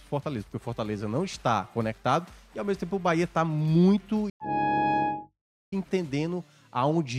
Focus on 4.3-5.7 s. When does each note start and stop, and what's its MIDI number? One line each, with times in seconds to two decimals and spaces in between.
4.43 5.21 31
4.43 5.21 37
4.43 5.21 63
4.43 5.21 80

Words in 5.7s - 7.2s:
entendendo aonde